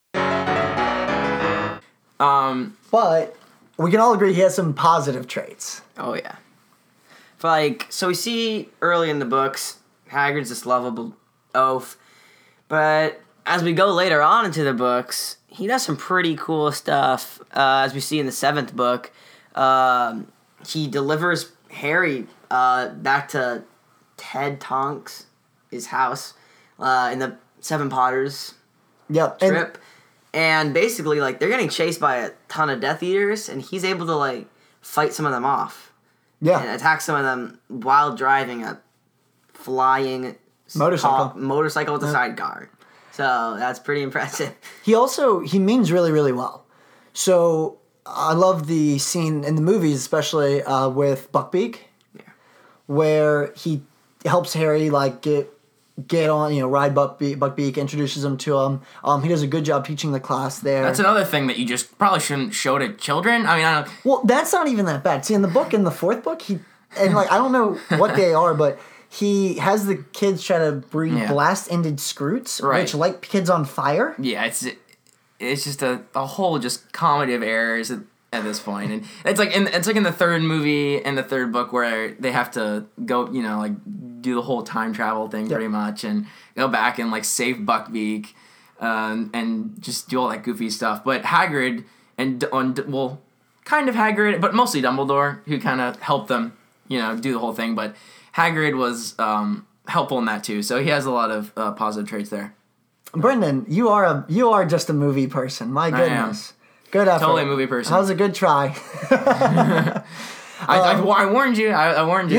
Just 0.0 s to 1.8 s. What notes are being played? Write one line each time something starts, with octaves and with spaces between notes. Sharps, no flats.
F#2 C#3 F#3 D5
E5
G#1 F#2 D3 F#3 F#5
E5
B1 B2 F#3 G#5
D5
C#5
C#2 C#3 E3 D5
B4
A1 G#2 E3